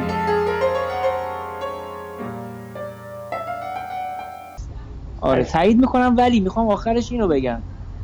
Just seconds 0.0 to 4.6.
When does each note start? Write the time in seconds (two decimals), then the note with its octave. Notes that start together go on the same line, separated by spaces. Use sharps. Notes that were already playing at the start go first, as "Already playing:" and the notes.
Already playing: F2 C3 F3 G#3
0.09 A4
0.27 G#4
0.47 A#4
0.61 C5
0.75 C#5
0.90 F#5
1.03 C5
1.61 C#5
2.18 A#2 G3 A#3
2.75 D5
3.32 E5
3.47 F5
3.62 F#5
3.76 G5
3.90 F#5
4.19 G5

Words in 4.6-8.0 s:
آره تایید می‌کنم ولی می‌خوام آخرش اینو بگم.